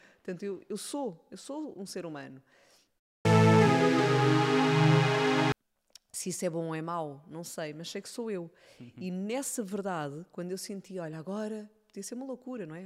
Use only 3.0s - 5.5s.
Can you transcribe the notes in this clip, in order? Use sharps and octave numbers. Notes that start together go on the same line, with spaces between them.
A2 E3 A4
C3 E3 G#4
C3 D#3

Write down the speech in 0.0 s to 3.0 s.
Portanto, eu, eu sou, eu sou um ser humano.